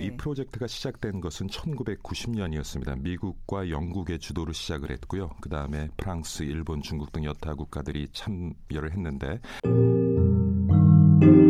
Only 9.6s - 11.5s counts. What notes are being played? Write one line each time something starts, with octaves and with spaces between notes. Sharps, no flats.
A#2 F3 C4 G4 A#4
F2 C3 G3
G2 D#3 G3
F3 C4 D#4 G4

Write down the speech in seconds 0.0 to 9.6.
네. 이 프로젝트 가 시작된 것은 1990년이었습니다. 미국과 영국의 주도로 시작을 했고요. 그 다음에 프랑스, 일본, 중국 등 여타 국가들이 참여를 했는데